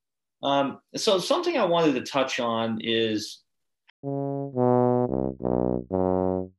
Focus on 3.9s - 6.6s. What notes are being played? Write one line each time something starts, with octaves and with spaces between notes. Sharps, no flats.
C#3
B2
C2
B1
F#2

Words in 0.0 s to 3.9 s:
Um, so something I wanted to touch on is